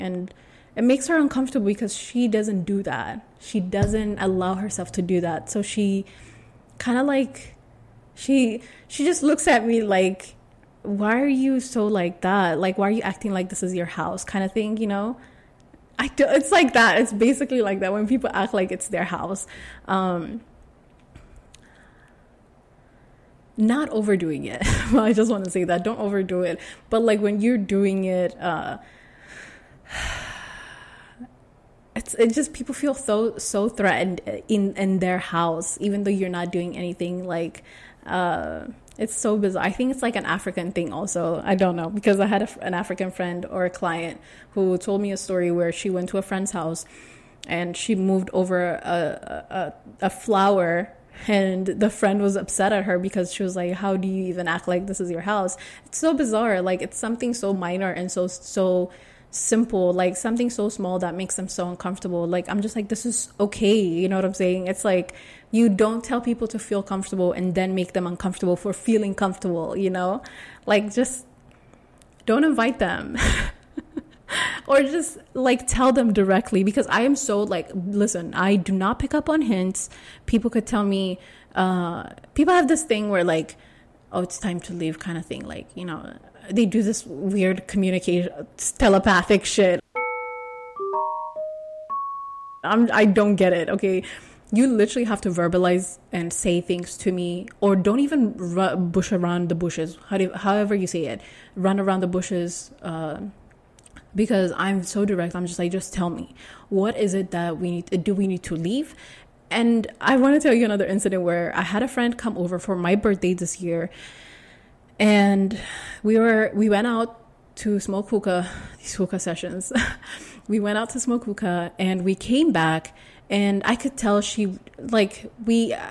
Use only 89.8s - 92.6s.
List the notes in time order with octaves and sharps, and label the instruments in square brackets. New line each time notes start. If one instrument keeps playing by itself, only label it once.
[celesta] B4 A5 E6 C#7
G4 D6
D#5 A#5 B5 C#6
D#5
C#6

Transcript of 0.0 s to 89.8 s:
And it makes her uncomfortable because she doesn't do that. She doesn't allow herself to do that. So she kind of like she she just looks at me like why are you so like that? Like why are you acting like this is your house kind of thing, you know? I do, it's like that. It's basically like that when people act like it's their house. Um not overdoing it. well, I just want to say that don't overdo it. But like when you're doing it, uh, it's it just people feel so so threatened in in their house, even though you're not doing anything. Like, uh, it's so bizarre. I think it's like an African thing, also. I don't know because I had a, an African friend or a client who told me a story where she went to a friend's house and she moved over a, a, a flower and the friend was upset at her because she was like how do you even act like this is your house it's so bizarre like it's something so minor and so so simple like something so small that makes them so uncomfortable. Like i'm just like this is okay you know what i'm saying? It's like you don't tell people to feel comfortable and then make them uncomfortable for feeling comfortable you know? Like just don't invite them. Or just like tell them directly because I am so like listen, I do not pick up on hints. People could tell me uh people have this thing where like oh it's time to leave kind of thing like you know they do this weird communication telepathic shit.